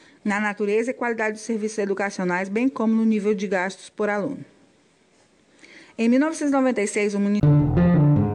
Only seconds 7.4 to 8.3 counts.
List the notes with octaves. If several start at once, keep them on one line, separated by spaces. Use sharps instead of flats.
D3
E1
F3
D3
G#2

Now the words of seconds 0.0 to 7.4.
na natureza e qualidade dos serviços educacionais, bem como no nível de gastos por aluno. Em 1996,